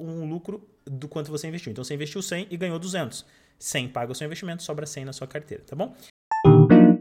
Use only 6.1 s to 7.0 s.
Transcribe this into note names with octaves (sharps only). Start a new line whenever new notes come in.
A5
A#2 D3 D#3 G4
F3 F#3 A#3 D4 D#4 F4